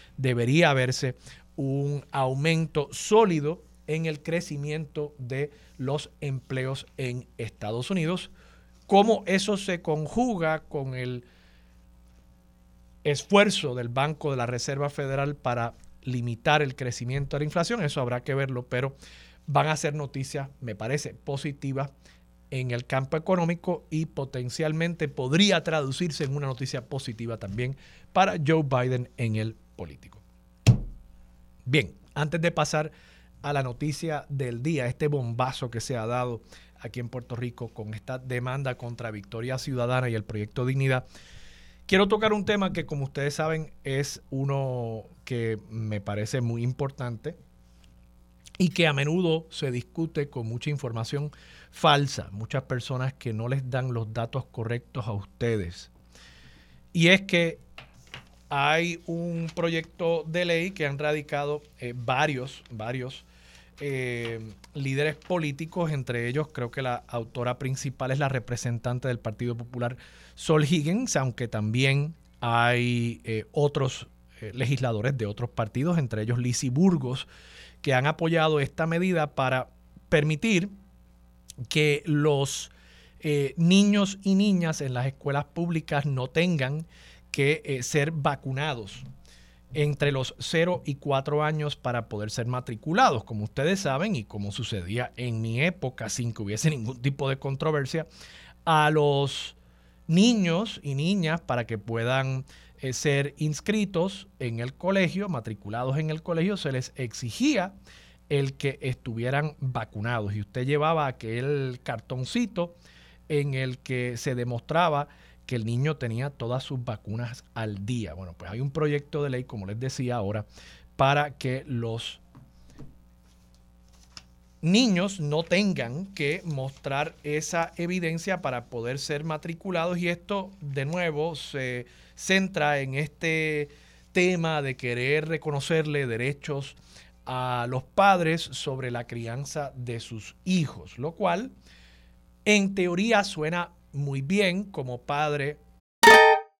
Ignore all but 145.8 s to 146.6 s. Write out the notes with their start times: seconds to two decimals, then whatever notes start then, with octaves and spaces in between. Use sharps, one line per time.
146.03 A#5
146.07 A4
146.10 D#5
146.14 G5